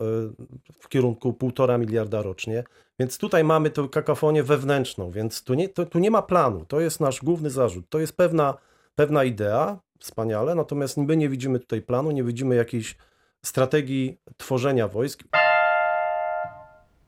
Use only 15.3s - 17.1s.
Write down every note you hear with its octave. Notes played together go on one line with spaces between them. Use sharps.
D#5 F5 A5 C6 F6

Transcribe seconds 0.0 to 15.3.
e, w kierunku 1,5 miliarda rocznie, więc tutaj mamy tę kakafonię wewnętrzną, więc tu nie, to, tu nie ma planu. To jest nasz główny zarzut. To jest pewna, pewna idea, wspaniale, natomiast my nie widzimy tutaj planu, nie widzimy jakiejś strategii tworzenia wojsk.